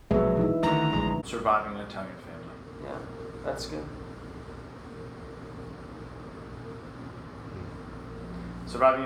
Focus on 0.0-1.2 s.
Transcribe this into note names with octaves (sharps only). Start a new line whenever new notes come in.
A#1 B2 F#3 G#3 B4 E5
E3 D#4 E4
D2 D3 D#3 G3 A#5
A#1 G#3